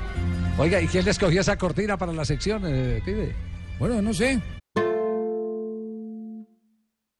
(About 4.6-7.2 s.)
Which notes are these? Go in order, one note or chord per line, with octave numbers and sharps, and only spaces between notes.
A3 F4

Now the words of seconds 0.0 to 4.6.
Oiga, ¿y quién le escogió esa cortina para la sección, eh, pibe? Bueno, no sé.